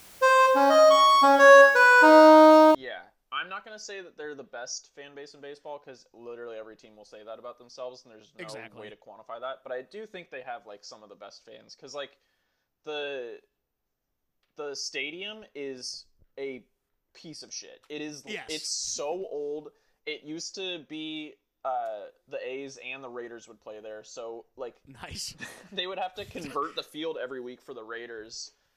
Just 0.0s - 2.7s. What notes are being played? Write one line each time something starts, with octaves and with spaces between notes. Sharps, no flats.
C5
C#4
D#5
C#6
C#4
C#5
B4
D#4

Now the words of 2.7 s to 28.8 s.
Yeah, I'm not gonna say that they're the best fan base in baseball because literally every team will say that about themselves, and there's no Exactly. way to quantify that. But I do think they have like some of the best fans because like the the stadium is a piece of shit. It is. Yes. It's so old. It used to be. Uh, the A's and the Raiders would play there, so like Nice. they would have to convert the field every week for the Raiders,